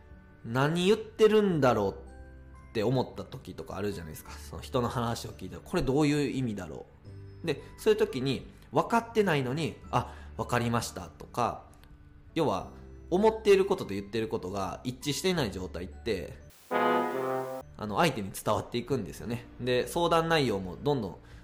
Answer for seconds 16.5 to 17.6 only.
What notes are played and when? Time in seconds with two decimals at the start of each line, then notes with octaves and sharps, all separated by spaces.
16.72 B2 F3 G#3 B3
17.12 C3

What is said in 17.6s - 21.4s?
あの、相手に伝わっていくんですよね。で、相談内容もどんどん